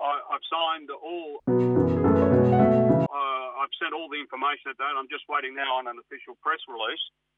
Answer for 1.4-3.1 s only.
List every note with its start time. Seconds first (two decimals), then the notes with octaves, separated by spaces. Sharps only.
1.47 B2 F#3 B3
1.76 F#2 E3 B3
1.97 G#4
2.04 F#2 E3 A3 A4
2.13 B4
2.22 C#5
2.31 B2 G#3 B3
2.52 F#5
2.59 B2 A3 E5
2.88 C#3 E3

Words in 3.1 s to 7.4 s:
Uh, I've sent all the information at that. I'm just waiting now on an official press release.